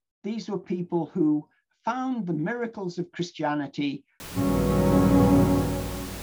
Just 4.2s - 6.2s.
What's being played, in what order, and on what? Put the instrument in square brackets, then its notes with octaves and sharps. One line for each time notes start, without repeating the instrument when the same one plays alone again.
[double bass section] A#1 G2 B2 D#3 F#3 C#4